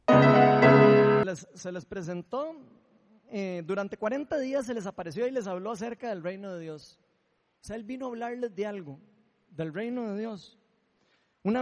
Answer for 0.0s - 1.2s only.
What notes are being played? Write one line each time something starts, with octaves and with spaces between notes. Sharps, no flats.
C#2 C#3 G#3 B3 D#5
E5
F#5
C#2 C#3 G#3 B3 E5